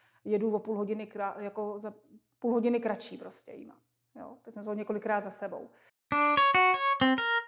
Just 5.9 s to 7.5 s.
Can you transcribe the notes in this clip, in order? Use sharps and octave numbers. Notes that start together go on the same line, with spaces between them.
D4
C#5
F#4
C#5
C4
A#4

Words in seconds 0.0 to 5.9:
jedu o půl hodiny, jako za půl hodiny kratší prostě jíma. Jo? Teď jsem to několikrát za sebou.